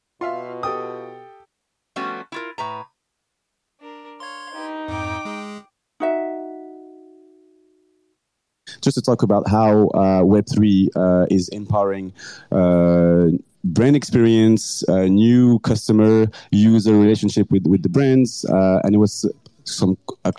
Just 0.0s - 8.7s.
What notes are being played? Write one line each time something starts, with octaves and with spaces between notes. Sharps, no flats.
B2 F4 E5 F5 C6
G4 A4 G5 D#6
F3 G3 A3 B3 C#4 F#4
E4 F4 A#4
A2 B4 A#5
D4 A#4
C#5 F5 C6 G#6
D#4 G4 B4
F2 G#2 G5 D6
G#3 G#4
D#4 F#4 E5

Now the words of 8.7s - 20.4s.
just to talk about how uh, Web three uh, is empowering. Uh, brand experience, uh, new customer user relationship with, with the brands, uh, and it was some a,